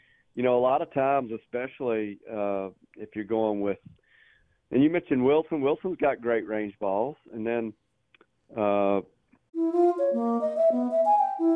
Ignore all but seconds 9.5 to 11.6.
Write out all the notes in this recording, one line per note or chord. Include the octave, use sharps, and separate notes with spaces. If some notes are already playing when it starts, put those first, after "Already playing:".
E4
F4
C#5
A#3
D#5
E5
B3
E5
G#5
G5
E4